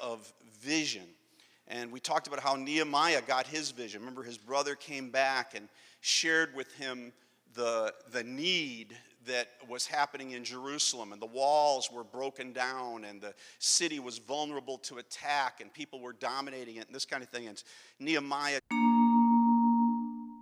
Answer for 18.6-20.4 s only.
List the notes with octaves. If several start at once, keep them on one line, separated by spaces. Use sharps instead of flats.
A#3 D4 A#5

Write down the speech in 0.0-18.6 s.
of vision. And we talked about how Nehemiah got his vision. Remember, his brother came back and shared with him the, the need that was happening in Jerusalem, and the walls were broken down, and the city was vulnerable to attack, and people were dominating it, and this kind of thing. And Nehemiah